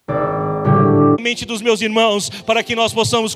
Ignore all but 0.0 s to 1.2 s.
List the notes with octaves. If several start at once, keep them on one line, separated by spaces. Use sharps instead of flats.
G#1 D5 E6
A2 D3 G3 G4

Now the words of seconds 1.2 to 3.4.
mente dos meus irmãos, para que nós possamos